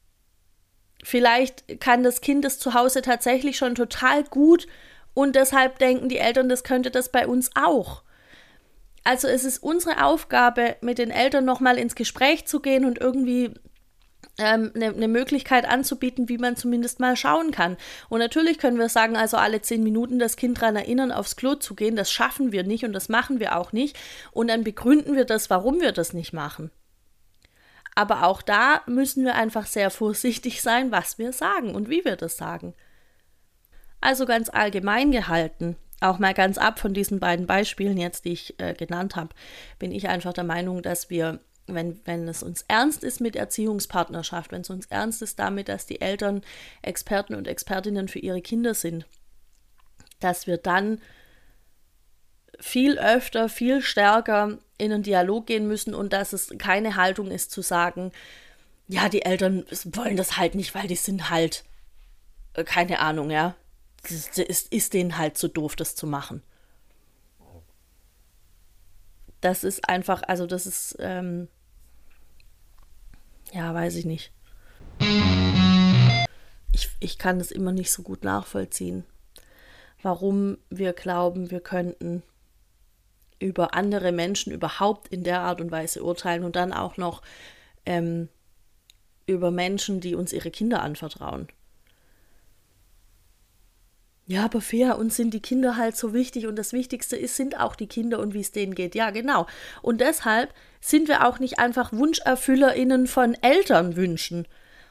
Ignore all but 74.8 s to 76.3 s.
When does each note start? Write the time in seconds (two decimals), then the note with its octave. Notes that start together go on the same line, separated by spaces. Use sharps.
75.02 G#3
75.21 F#2
75.55 F#3
75.93 B1
76.09 F5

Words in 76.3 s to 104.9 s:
Ich, ich kann es immer nicht so gut nachvollziehen, warum wir glauben, wir könnten über andere Menschen überhaupt in der Art und Weise urteilen und dann auch noch ähm, über Menschen, die uns ihre Kinder anvertrauen. Ja, aber fair, uns sind die Kinder halt so wichtig und das Wichtigste ist, sind auch die Kinder und wie es denen geht. Ja, genau. Und deshalb sind wir auch nicht einfach WunscherfüllerInnen von Elternwünschen,